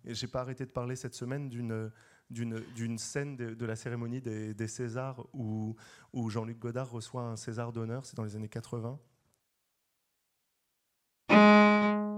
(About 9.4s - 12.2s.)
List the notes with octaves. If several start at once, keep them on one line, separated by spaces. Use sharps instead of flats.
G#3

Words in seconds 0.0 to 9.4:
Et j'ai pas arrêté de parler cette semaine d'une scène de, la cérémonie des, Césars où Jean-Luc Godard reçoit un César d'honneur, c'est dans les années 80